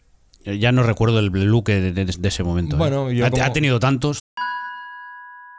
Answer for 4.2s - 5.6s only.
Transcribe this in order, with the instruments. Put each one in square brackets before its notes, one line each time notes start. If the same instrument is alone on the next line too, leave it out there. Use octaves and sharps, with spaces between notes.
[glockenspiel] B5 F#6 G#6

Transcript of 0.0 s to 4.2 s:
Eh, Ya no recuerdo el look de, de- de ese momento. ¿eh? Bueno, yo ha, como- ha tenido tantos.